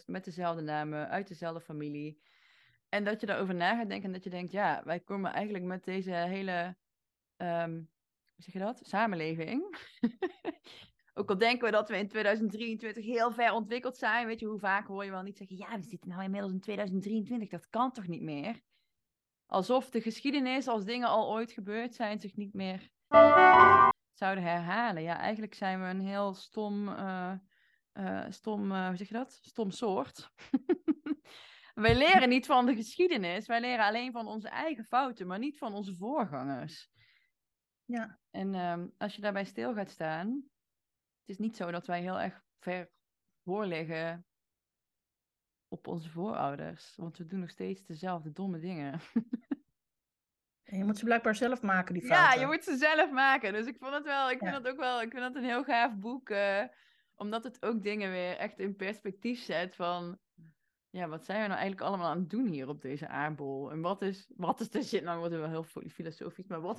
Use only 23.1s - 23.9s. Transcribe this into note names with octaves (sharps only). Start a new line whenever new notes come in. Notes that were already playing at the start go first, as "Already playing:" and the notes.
D4 E5
F#4
B5
G4 C6